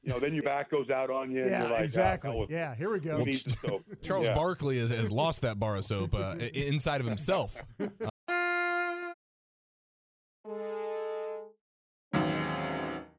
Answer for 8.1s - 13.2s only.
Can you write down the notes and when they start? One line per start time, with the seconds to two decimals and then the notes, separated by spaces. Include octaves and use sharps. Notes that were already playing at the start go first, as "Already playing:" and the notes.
8.28 F4
10.47 G#3 A4
12.13 A1 D#2 F#3 G#3 C4 C#4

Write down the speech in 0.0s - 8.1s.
you know, then your back goes out on you. and Yeah, you're like, exactly. Oh, yeah, here we go. Who needs the soap? Charles Yeah. Barkley has, has lost that bar of soap uh, inside of himself, uh,